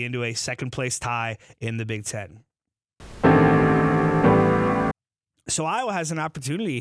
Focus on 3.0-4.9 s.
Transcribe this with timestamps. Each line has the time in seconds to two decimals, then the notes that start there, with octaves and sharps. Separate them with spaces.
3.23 A1 G2 D#3 A3 C4
4.24 A1 A2 G3 B3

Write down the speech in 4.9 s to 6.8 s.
So Iowa has an opportunity